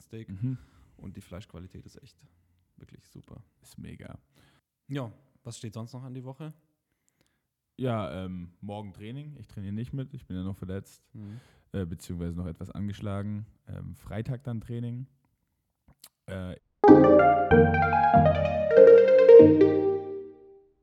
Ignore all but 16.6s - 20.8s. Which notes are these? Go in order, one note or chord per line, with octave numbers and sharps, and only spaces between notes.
G#4
F2 D3 G#3 C4 D#4 G4
D5
F5
F2 D#3 A#3 G5
G5
F5
G#5
G#5
F2 D#3 G3 A#3 F5
D#5
D5
D#5
A#4
A#2 G3 D4 C5
A#4
C5
C5
C5
A#4
G2 D#3 A#3 D#4
G4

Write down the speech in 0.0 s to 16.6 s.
Steak Mhm. Und die Fleischqualität ist echt wirklich super. Ist mega. Ja, was steht sonst noch an die Woche? Ja, ähm, morgen Training. Ich trainiere nicht mit, ich bin ja noch verletzt, äh, beziehungsweise noch etwas angeschlagen. Ähm, Freitag dann Training. Äh,